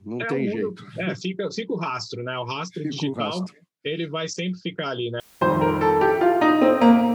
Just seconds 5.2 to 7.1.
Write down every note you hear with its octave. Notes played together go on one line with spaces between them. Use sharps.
F2 D#3 G3 C5
A#4
A4
G4
F4
D#4
C4
A#3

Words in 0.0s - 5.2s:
Não é tem mundo, jeito. É, fica, fica o rastro, né? O rastro fica digital. O rastro ele vai sempre ficar ali, né?